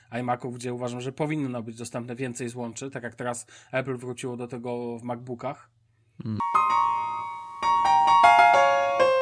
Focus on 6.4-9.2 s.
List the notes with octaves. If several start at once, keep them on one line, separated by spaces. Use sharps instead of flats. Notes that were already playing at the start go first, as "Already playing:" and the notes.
Already playing: A#5 C#6
C6 D#6
A#5 C#6
A#5 C#6
G5 A#5
A#5 C#6
F5 G#5
F5 G#5
C#5 F5
C5